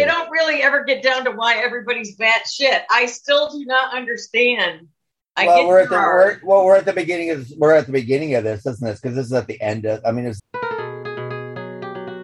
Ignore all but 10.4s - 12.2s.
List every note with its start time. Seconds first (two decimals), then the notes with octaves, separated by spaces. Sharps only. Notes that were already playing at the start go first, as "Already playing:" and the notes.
10.54 B4
10.62 A#4
10.71 A4
10.78 B2 G#4
11.05 G#4
11.17 B2
11.30 G#4
11.56 F#3 G#4
11.82 G4
11.95 F#3
12.07 F#4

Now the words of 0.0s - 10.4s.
don't really ever get down to why everybody's bat shit. I still do not understand. I well, get we're at the we're, well, we're at the beginning of we're at the beginning of this, isn't this? Because this is at the end of. I mean, this